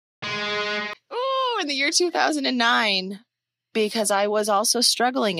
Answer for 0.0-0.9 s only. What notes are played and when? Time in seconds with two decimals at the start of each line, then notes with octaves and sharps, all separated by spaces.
0.24 G#3